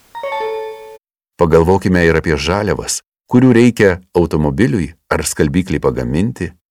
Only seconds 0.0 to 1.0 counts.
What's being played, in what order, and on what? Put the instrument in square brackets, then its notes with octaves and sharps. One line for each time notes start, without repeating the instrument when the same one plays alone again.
[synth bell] A#5
C#5
A5
A4